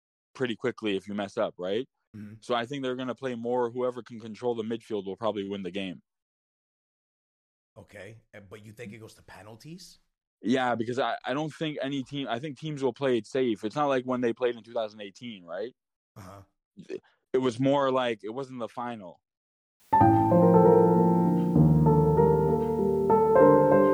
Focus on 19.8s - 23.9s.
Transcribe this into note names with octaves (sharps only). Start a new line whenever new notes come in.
A5
A1 G5
F3 C5
A#4
A4
F3 A#4
A#3
D3
D#2
D3 A4
G3 A#4
A#3 A4
G3
G3 A4
C5
D3 A#4
G3 C5